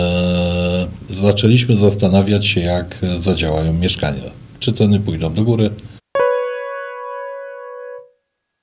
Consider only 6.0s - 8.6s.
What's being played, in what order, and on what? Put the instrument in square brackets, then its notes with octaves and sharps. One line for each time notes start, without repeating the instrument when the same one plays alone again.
[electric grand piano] B4 C#5